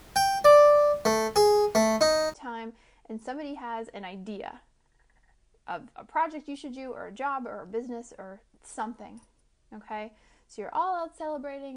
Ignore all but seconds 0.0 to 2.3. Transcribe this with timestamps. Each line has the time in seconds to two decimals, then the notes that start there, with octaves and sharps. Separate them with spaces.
0.16 G5
0.44 D5
1.05 A3
1.36 G#4
1.75 A3
2.01 D#4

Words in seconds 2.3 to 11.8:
time, and somebody has an idea of a project you should do or a job or a business or something. Okay? So you're all out celebrating.